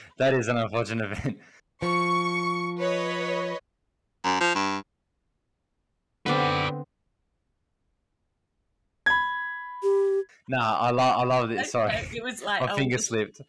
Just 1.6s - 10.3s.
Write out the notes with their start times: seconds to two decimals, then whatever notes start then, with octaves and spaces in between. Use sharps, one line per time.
1.82 F3 C#6
2.79 B4 C#5 D#5
4.24 F#2
4.41 F3
4.55 G2
6.26 D3 B3 C4 B4 D5
9.06 B5 G#6
9.83 G4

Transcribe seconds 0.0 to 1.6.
That is an unfortunate event.